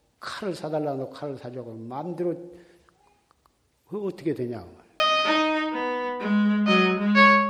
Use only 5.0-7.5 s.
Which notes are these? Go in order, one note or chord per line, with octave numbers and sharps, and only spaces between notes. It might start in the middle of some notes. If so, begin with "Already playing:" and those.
Already playing: D#5
D#4
B3
G#3
F#3 D#5
G#3
C#5